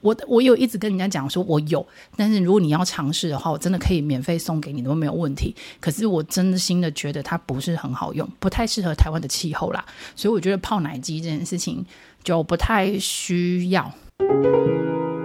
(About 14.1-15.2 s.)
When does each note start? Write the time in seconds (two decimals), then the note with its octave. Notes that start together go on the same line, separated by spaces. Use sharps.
14.20 G4
14.29 C#3 G#4
14.44 B4
14.53 A#4
14.66 E3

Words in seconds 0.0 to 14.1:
我我有一直跟人家讲说我有，但是如果你要尝试的话，我真的可以免费送给你都没有问题。可是我真心的觉得它不是很好用，不太适合台湾的气候啦。所以我觉得泡奶机这件事情就不太需要。